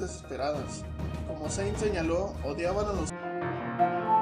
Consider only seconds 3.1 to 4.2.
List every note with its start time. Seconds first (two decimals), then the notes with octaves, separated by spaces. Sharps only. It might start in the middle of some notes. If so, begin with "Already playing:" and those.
Already playing: F3
3.23 F4
3.41 C2
3.60 A#2
3.79 F3 F5
3.97 A3
4.06 A5